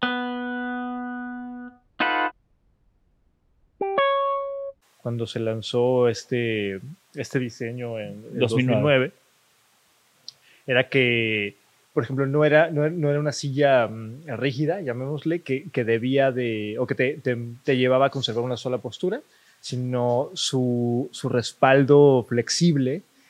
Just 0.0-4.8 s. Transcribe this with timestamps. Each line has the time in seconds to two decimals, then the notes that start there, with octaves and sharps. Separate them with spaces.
0.03 B3
2.00 D#4 F4 A4 B4 F#5
3.81 G4
3.98 C#5